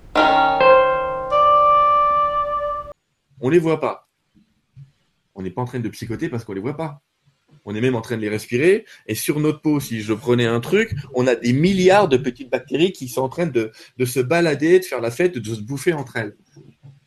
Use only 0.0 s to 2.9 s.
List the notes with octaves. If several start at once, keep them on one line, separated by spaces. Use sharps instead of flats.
D#3 C#4 A#4
C5
D5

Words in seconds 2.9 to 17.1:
On les voit pas. On n'est pas en train de psychoter parce qu'on les voit pas. On est même en train de les respirer. Et sur notre peau, si je prenais un truc, on a des milliards de petites bactéries qui sont en train de, de se balader, de faire la fête, de se bouffer entre elles.